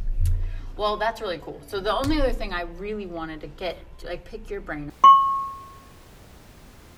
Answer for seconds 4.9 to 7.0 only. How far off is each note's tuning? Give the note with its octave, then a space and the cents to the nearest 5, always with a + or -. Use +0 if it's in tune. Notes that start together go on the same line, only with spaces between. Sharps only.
C#6 -30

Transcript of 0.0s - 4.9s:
Well, that's really cool. So the only other thing I really wanted to get, to, like, pick your brain